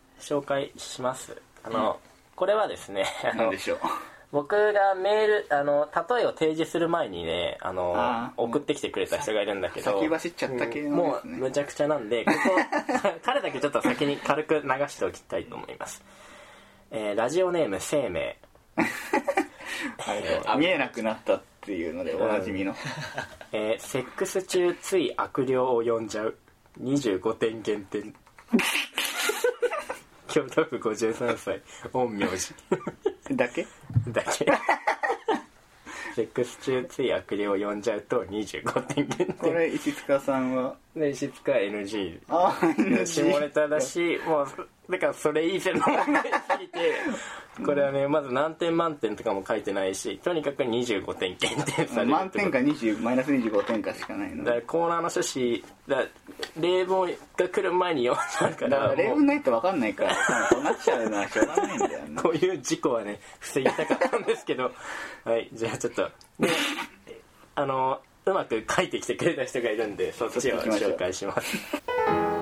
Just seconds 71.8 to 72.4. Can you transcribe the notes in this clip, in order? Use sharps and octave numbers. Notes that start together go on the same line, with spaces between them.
B4
A4
F2 E3 G#3 G#4